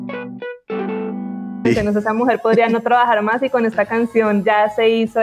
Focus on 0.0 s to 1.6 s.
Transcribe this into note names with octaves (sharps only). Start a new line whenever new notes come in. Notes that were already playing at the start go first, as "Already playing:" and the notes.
Already playing: B2 G3 B3
C#5
B4
B4
A2 G3 B3 A4
G4
A4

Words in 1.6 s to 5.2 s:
canción. O sea, esa mujer podría no trabajar más y con esta canción ya se hizo